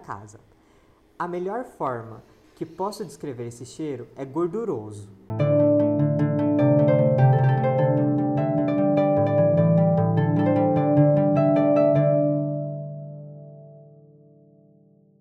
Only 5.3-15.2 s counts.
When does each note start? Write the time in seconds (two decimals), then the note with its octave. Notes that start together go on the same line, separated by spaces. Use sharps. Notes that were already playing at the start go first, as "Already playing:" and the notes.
Already playing: A2 A3
5.39 D3 D5
5.60 A3
5.79 A3
5.99 D3
6.19 D3
6.39 A3
6.59 C3 D5
6.79 A3
6.88 C5
6.98 A3
7.18 C3 G4
7.33 A4
7.38 C3
7.44 G4
7.49 A4
7.57 A3
7.63 C5
7.78 D3 A4
7.97 G3
8.18 G3
8.37 D3 E5
8.58 D3
8.68 D5
8.78 G3
8.97 G3 D5
9.16 A2
9.26 D5
9.38 E3
9.57 A2 D5
9.77 G3
9.97 A2
10.17 D3 A4
10.36 G3 A4
10.46 C5
10.56 G3
10.76 D3 D5
10.97 D3
11.17 G3
11.35 D3 E5
11.55 A3 D5
11.76 A3 E5
11.95 D3 D5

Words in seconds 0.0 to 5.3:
casa. A melhor forma que posso descrever esse cheiro é gorduroso.